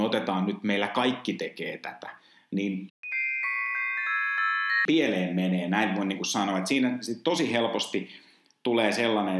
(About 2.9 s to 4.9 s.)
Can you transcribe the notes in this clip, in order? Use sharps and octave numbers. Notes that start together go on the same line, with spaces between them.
D#7
G6 C7 D7
C#6 B6 C#7
B6
G6 C7
A6
E6 G#6
E6 A6
A#6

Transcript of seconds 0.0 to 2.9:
otetaan nyt, meillä kaikki tekee tätä, niin